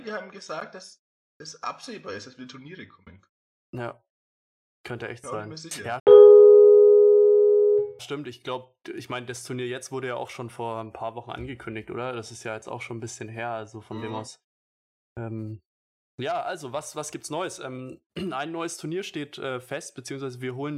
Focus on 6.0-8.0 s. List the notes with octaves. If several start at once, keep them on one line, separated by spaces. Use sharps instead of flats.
G#4 B4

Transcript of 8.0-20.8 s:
stimmt. Ich glaube, ich meine, das Turnier jetzt wurde ja auch schon vor ein paar Wochen angekündigt, oder? Das ist ja jetzt auch schon ein bisschen her, also von mhm. dem aus. Ähm, ja, also was, was gibt's Neues? Ähm, ein neues Turnier steht äh, fest, beziehungsweise wir holen